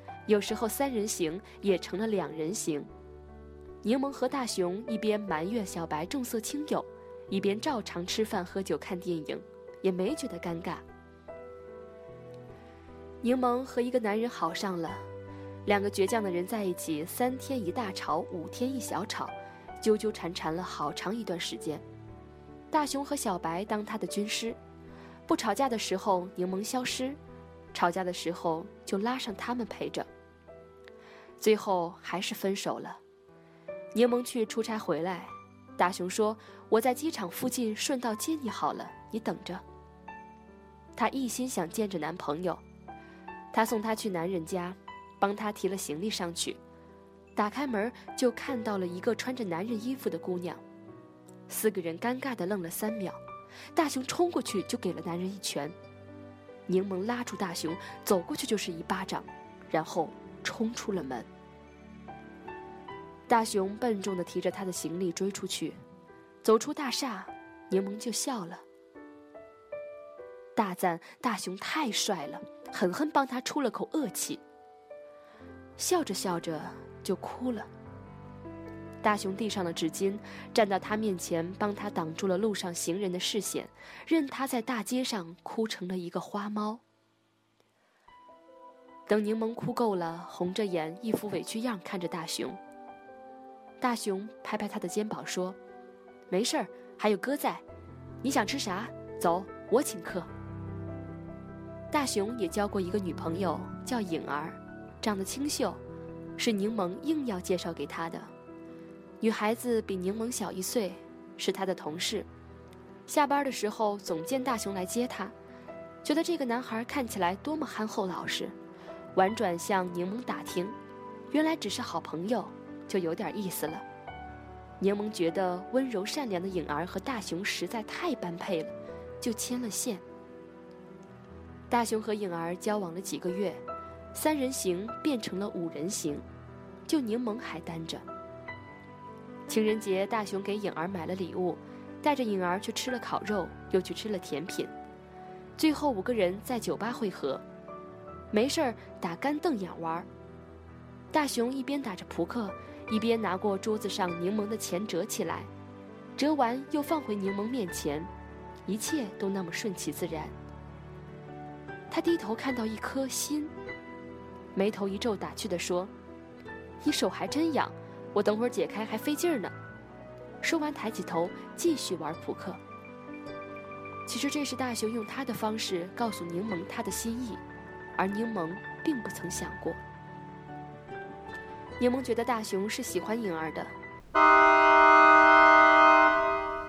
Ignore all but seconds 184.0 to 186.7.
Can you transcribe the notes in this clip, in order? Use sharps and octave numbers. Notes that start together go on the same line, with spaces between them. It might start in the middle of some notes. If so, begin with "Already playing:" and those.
D#4 G4 E5 C6 D#6 F#6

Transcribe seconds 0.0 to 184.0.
有时候三人行也成了两人行。柠檬和大熊一边埋怨小白重色轻友，一边照常吃饭、喝酒、看电影，也没觉得尴尬。柠檬和一个男人好上了，两个倔强的人在一起，三天一大吵，五天一小吵。纠纠缠缠了好长一段时间，大熊和小白当他的军师，不吵架的时候柠檬消失，吵架的时候就拉上他们陪着。最后还是分手了。柠檬去出差回来，大熊说：“我在机场附近顺道接你好了，你等着。”她一心想见着男朋友，他送她去男人家，帮她提了行李上去。打开门就看到了一个穿着男人衣服的姑娘，四个人尴尬的愣了三秒，大熊冲过去就给了男人一拳，柠檬拉住大熊走过去就是一巴掌，然后冲出了门。大熊笨重的提着他的行李追出去，走出大厦，柠檬就笑了，大赞大熊太帅了，狠狠帮他出了口恶气。笑着笑着。就哭了。大熊递上了纸巾，站到他面前，帮他挡住了路上行人的视线，任他在大街上哭成了一个花猫。等柠檬哭够了，红着眼，一副委屈样看着大熊。大熊拍拍他的肩膀说：“没事儿，还有哥在。你想吃啥？走，我请客。”大熊也交过一个女朋友，叫颖儿，长得清秀。是柠檬硬要介绍给他的，女孩子比柠檬小一岁，是他的同事。下班的时候总见大熊来接他，觉得这个男孩看起来多么憨厚老实，婉转向柠檬打听，原来只是好朋友，就有点意思了。柠檬觉得温柔善良的颖儿和大雄实在太般配了，就牵了线。大雄和颖儿交往了几个月。三人行变成了五人行，就柠檬还单着。情人节，大雄给颖儿买了礼物，带着颖儿去吃了烤肉，又去吃了甜品，最后五个人在酒吧会合，没事儿打干瞪眼玩。大雄一边打着扑克，一边拿过桌子上柠檬的钱折起来，折完又放回柠檬面前，一切都那么顺其自然。他低头看到一颗心。眉头一皱，打趣地说：“你手还真痒，我等会儿解开还费劲儿呢。”说完，抬起头继续玩扑克。其实这是大熊用他的方式告诉柠檬他的心意，而柠檬并不曾想过。柠檬觉得大熊是喜欢颖儿的，